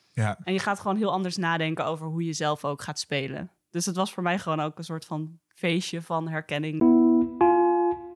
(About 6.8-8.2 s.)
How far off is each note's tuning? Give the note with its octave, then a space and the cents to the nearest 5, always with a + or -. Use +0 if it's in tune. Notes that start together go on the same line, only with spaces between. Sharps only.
B3 +0 E4 -5
F4 +0 G#5 +35